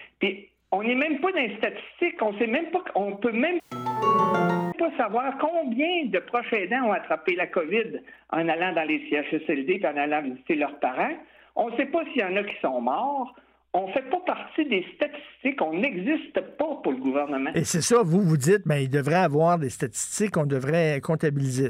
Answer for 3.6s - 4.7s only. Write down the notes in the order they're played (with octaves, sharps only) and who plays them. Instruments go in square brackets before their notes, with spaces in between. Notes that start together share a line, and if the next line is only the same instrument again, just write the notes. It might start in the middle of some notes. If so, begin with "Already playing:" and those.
[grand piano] B2 [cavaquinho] E5
[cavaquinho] A5
[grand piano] A3
[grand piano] G#3 [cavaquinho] C#5
[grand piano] G3
[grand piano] F#3 [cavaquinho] A4
[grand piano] F3 [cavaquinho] F5
[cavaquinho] A#5